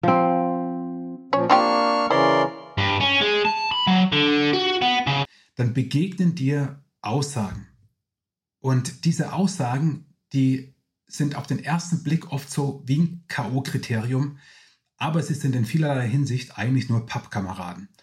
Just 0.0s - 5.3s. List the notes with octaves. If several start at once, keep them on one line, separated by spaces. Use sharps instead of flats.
F3 C4
A#2 F3 C#4 C#5
A#3 C4 D4 F4 G4 C#6 F6
C#3 E3 C#4 E4 A#4 C5 D5 C6
G2
C#4
G#3
A5
B5
F#3
D3
F#4
B3
C#3